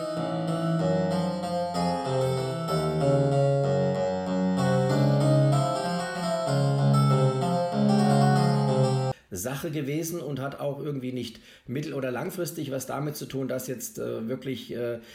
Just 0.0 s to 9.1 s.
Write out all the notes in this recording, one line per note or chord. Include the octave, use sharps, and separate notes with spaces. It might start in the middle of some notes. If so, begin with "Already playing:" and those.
Already playing: E3 D#4
A1
E3
F#2
F3
F3
F2 G#4
C3
A4
E3
D#2 A4
C#3
C#3
F#2
F#2
F#2
C3 F#4
C#2 D4
C#2 D#4
F3 E4
G4
F3
F#4
F3
E4
C#2 F4
C#2
A4
C3
F3
C#2
G4
F#4
C#2
F4
F#4
F3 G#4
C3
G4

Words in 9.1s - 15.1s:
Sache gewesen und hat auch irgendwie nicht mittel- oder langfristig was damit zu tun, dass jetzt äh, wirklich äh,